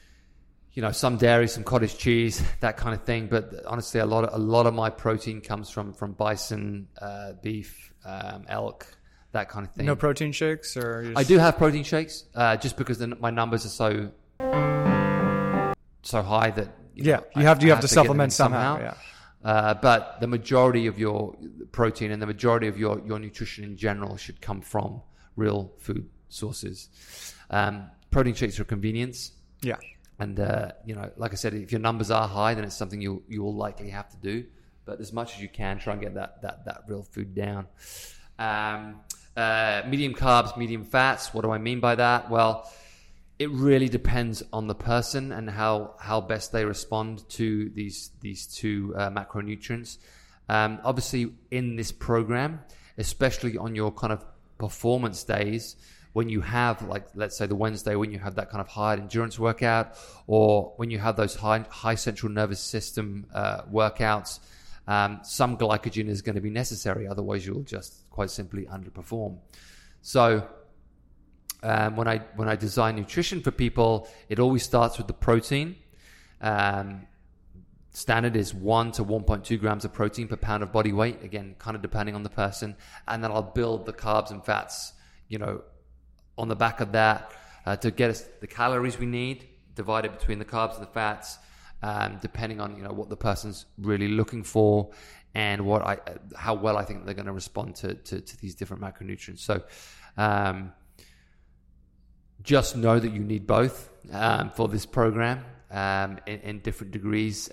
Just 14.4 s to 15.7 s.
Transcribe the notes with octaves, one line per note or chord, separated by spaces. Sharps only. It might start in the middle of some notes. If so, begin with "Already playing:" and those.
Already playing: C4
D3
G2
G2
G3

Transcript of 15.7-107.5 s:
so high that, you Yeah, know, you have to- you I have to get supplement in somehow, yeah. Uh, but the majority of your protein and the majority of your, your nutrition in general should come from real food sources. Um, protein shakes are a convenience. Yeah. And uh, you know, like I said, if your numbers are high, then it's something you you will likely have to do. But as much as you can, try and get that that that real food down. Um, uh, medium carbs, medium fats. What do I mean by that? Well, it really depends on the person and how how best they respond to these these two uh, macronutrients. Um, obviously, in this program, especially on your kind of performance days, when you have like let's say the Wednesday when you have that kind of high endurance workout, or when you have those high high central nervous system uh, workouts, um, some glycogen is going to be necessary. Otherwise, you'll just quite simply underperform. So um, when I when I design nutrition for people, it always starts with the protein. Um, standard is one to 1.2 grams of protein per pound of body weight. Again, kind of depending on the person, and then I'll build the carbs and fats. You know, on the back of that uh, to get us the calories we need, divided between the carbs and the fats, um, depending on you know what the person's really looking for and what I uh, how well I think they're going to respond to, to to these different macronutrients. So. Um, just know that you need both um, for this program um, in, in different degrees.